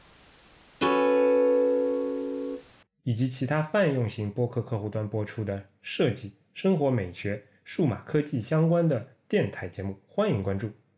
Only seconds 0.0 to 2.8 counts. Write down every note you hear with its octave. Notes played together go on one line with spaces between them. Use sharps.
C#4 F#4 A4 B4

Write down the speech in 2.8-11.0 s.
以及其他泛用型播客客户端播出的设计、生活美学、数码科技相关的电台节目，欢迎关注。